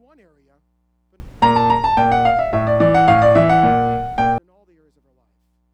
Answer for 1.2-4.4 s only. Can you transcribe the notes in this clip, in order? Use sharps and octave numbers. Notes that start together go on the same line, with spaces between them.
A#2 A#5
A5
A#5
A5
A#2 G5
F#5
F5
E5
A2 E5
D5
E3 D5
F#5
A2 F5
D5
E3 E5
F#5
A#2
A#2 G5